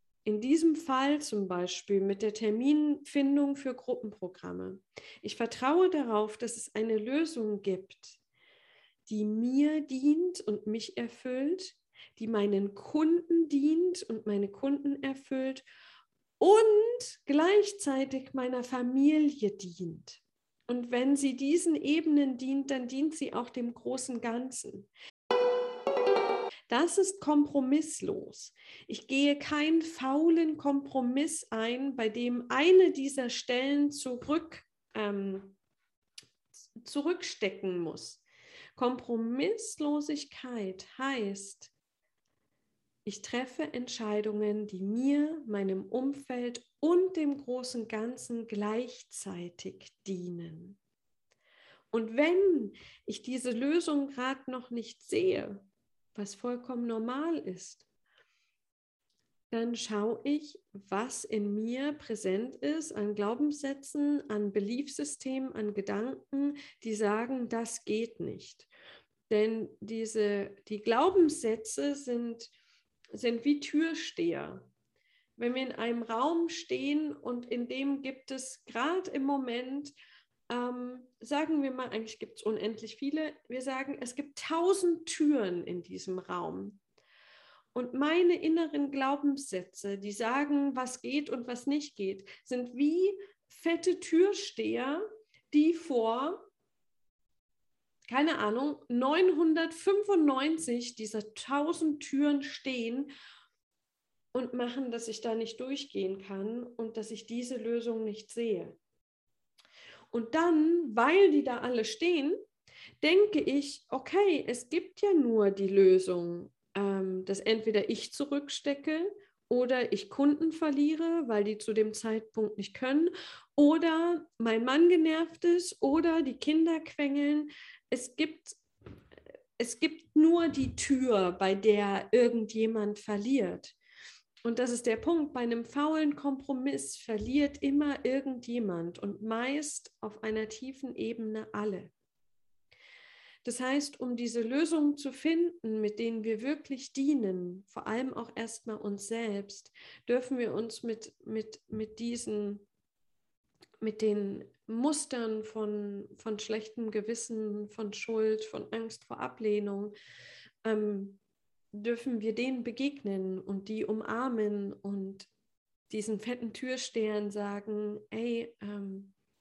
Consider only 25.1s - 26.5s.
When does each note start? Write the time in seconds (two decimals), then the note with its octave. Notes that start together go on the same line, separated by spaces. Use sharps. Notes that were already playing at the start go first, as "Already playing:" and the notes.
25.31 B4
25.87 C#5
25.97 B4
26.07 G4
26.16 A#4
26.29 A#4